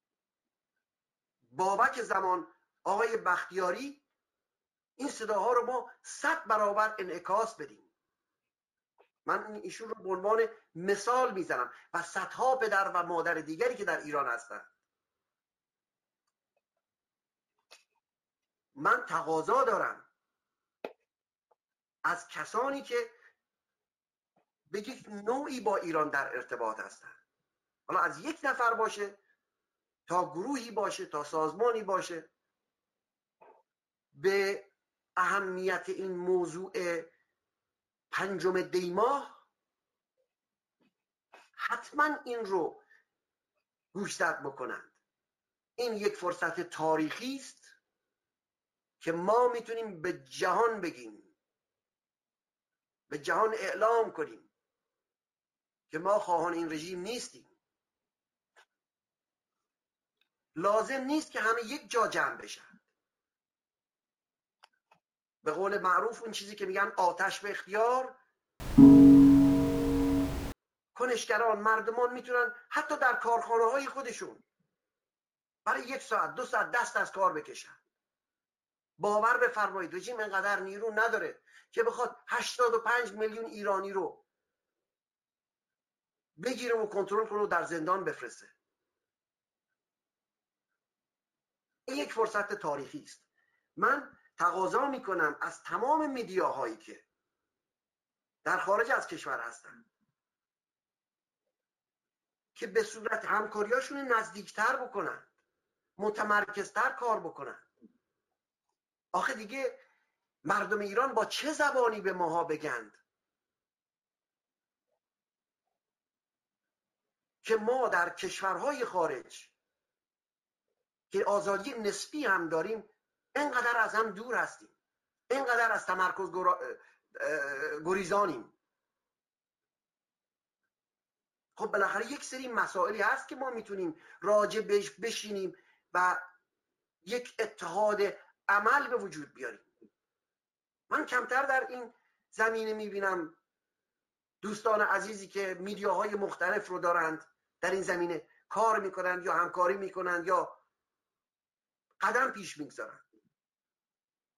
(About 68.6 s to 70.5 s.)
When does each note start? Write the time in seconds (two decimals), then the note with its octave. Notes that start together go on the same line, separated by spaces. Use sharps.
68.78 F#2 C#3